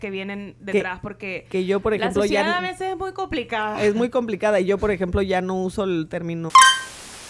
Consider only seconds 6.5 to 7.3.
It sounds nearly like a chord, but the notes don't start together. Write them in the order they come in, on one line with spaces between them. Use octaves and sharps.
C6 A#6 G6